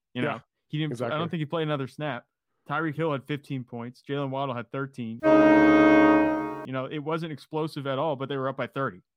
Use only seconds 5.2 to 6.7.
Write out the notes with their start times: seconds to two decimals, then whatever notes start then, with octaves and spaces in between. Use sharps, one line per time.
5.24 D2 C#3 D#4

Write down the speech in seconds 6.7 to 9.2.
You know, it wasn't explosive at all, but they were up by 30